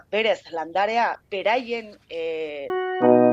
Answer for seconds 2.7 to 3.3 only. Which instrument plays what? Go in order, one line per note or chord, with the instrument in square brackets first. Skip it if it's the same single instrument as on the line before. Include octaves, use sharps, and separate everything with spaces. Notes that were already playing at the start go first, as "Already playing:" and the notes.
Already playing: [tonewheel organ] F#4
[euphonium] B2 [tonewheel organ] D#4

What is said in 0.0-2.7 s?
berez landarea beraien e,